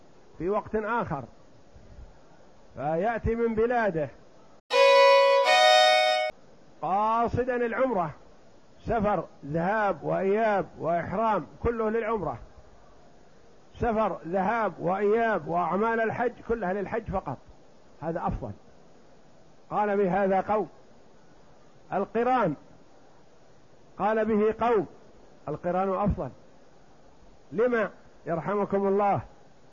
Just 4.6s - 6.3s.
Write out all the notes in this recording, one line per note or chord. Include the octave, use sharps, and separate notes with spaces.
B4 C#5
D#5 F#5